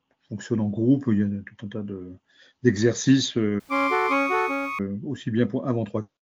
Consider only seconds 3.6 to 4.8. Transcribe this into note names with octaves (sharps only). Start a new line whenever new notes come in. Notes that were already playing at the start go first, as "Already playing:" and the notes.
C#4 C6 D6
F#4 A4
C#4 C#6 D#6
F#4 A4
C#4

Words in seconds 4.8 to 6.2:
aussi bien pour avant 3